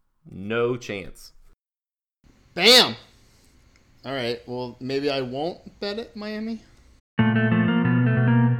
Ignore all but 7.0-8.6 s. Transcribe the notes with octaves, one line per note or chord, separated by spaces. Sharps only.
A#2 A3
A3
F3 A3
A#3
B2 B3
A3
B2
A#3